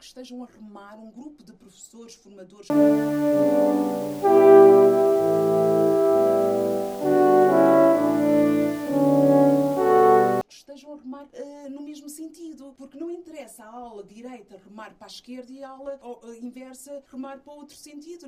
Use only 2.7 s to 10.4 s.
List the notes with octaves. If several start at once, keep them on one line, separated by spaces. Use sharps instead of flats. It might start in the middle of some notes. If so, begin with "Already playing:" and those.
Already playing: D3 A3 D4
C#3 G3 B3
B2 G3 B3 E4 G4
E4 G4
A2 E3 A3
A2 G3 B3
D3 G3 B3 D4 F#4
C#4 E4
A2 E3 A3 D4
D3 F#3 B3 C#4
B2 G3 B3 F#4 A4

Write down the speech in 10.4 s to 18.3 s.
que estejam a remar eh, no mesmo sentido. Porque não interessa a aula direita remar para a esquerda e a aula eh, inversa remar para o outro sentido,